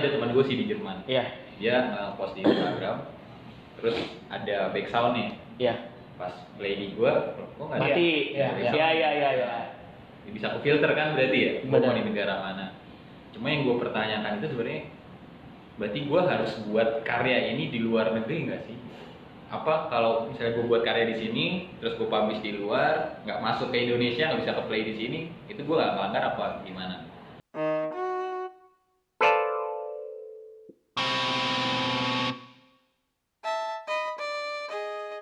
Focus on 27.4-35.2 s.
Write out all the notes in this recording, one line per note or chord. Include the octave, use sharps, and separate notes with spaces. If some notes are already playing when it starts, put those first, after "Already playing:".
D#3
F#4
A4 B4 C5 D5 F5 A5
B2 C4
E5 A5
D#5 B5
D5
G#4 D#5